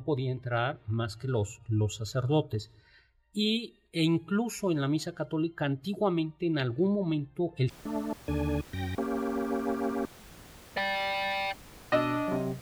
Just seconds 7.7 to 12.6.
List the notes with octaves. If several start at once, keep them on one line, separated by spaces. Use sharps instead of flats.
A3 D4
D#2 D3 D4 G#5
F#2 G5 A#6
A#3 C#4 G4
D5 G5
B2 D4 D#5 E6
C3 F#3